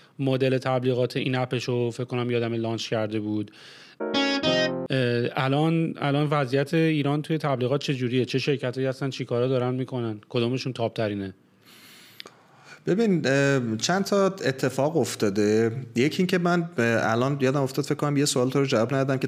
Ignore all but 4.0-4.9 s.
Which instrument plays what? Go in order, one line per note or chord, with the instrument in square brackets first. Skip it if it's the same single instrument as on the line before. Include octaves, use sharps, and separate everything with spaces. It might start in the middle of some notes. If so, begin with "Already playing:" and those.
Already playing: [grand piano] A3 D#4 F#4 A#4 C#5
[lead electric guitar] C#4
[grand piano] C3 F3 C4 [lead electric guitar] D#4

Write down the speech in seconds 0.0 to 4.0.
مدل تبلیغات این اپش رو فکر کنم یادم لانچ کرده بود.